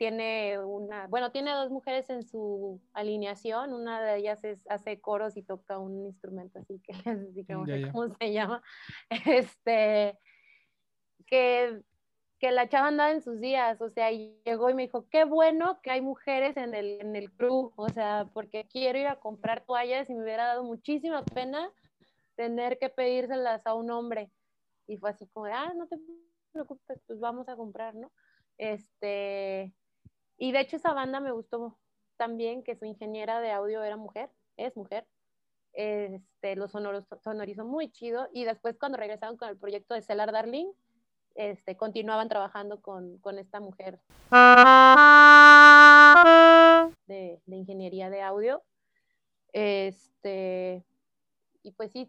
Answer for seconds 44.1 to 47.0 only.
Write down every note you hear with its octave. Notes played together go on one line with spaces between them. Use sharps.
B3
B3
C4
D4
F4
E4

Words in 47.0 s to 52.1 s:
de, de, ingeniería de audio. Este, y pues sí,